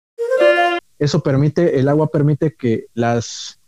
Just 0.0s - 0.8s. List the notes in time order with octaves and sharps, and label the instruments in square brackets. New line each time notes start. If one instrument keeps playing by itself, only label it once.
[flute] A#4
C5
[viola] F4 [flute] D5
[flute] F5